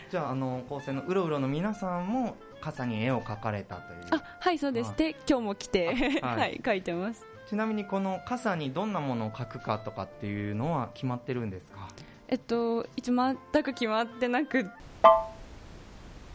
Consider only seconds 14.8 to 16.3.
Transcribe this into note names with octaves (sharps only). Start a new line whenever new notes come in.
E5 A5 C6 D6